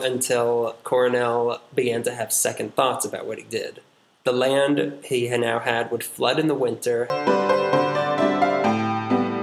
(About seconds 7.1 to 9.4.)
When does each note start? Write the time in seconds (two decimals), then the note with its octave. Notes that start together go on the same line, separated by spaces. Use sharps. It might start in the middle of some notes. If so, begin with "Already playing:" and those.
Already playing: D3 C5
7.27 G3 D4 B4
7.49 C5
7.73 D3 C5
7.95 D5
8.18 G3 D4 E5
8.42 F5
8.64 A2 G5
9.10 G3 B3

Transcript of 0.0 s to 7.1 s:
until Coronel began to have second thoughts about what he did. The land he had now had would flood in the winter,